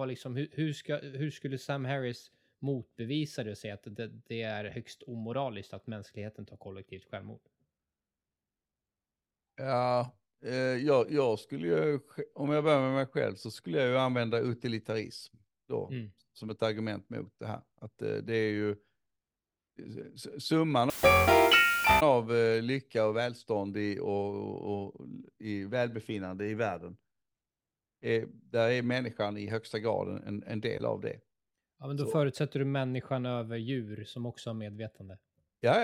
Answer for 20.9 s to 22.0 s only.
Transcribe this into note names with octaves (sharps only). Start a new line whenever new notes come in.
F1 C#5 D6 D7
E4 F4 G4 A#4
F6 A#6 C#7 D#7 E7 F#7
C2 A5 D7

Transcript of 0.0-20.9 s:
vad liksom, hur, hur, ska, hur skulle Sam Harris motbevisa det och säga att det, det är högst omoraliskt att mänskligheten tar kollektivt självmord? Ja, eh, jag, jag, skulle ju, om jag börjar med mig själv så skulle jag ju använda utilitarism då mm. som ett argument mot det här. Att eh, det är ju summan